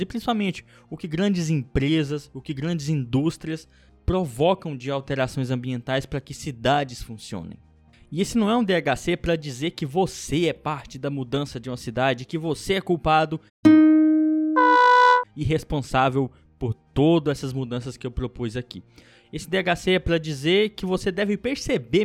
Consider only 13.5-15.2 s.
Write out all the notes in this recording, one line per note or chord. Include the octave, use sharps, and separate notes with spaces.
D#4
B4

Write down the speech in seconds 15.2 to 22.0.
e responsável por todas essas mudanças que eu propus aqui. Esse DHC é para dizer que você deve perceber